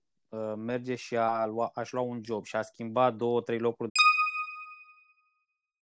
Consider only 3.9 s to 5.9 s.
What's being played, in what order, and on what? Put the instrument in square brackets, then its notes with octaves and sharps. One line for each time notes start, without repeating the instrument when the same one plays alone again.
[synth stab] D#6 D#7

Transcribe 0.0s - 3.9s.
Uh, merge și a lua, aș lua un job și a schimba două, trei locuri